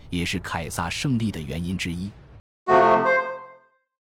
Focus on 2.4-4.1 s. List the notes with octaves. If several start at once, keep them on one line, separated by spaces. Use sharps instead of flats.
C3 F3 A3 F#4
C5